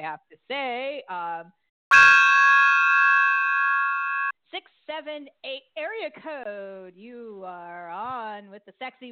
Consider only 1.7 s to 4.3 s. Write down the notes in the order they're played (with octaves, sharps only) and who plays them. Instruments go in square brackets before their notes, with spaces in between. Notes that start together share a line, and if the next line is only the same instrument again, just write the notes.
[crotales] C#6 F6 G6 G#6 D#7 E7